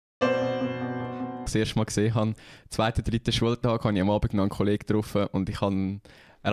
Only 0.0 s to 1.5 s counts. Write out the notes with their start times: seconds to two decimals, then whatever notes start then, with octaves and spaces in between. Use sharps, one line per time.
0.21 B2 C5 D5
0.41 B2
0.61 B2
0.81 B2
1.00 B2
1.20 B2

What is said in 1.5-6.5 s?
das erste Mal gesehen habe, zweiten, dritten Schultag, habe ich am Abend noch einen Kollegen getroffen und ich habe er